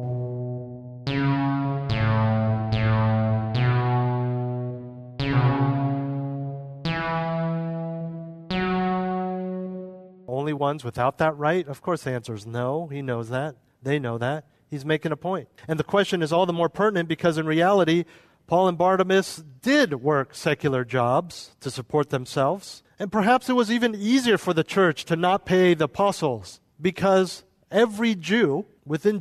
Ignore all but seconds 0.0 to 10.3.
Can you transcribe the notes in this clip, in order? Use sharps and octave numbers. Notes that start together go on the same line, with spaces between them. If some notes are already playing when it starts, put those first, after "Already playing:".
Already playing: B2
C#3
A2
A2
B2
C#3
B2
C#3
E3
F#3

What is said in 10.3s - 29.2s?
only ones without that right? Of course, the answer is no. He knows that. They know that. He's making a point. And the question is all the more pertinent because in reality, Paul and Barnabas did work secular jobs to support themselves. And perhaps it was even easier for the church to not pay the apostles because every Jew within